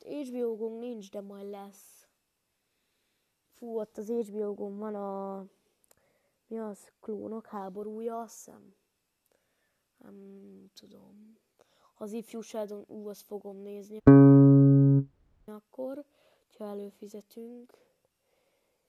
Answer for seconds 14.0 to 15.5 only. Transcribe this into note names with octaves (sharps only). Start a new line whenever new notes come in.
C#3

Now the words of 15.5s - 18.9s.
akkor, ha előfizetünk.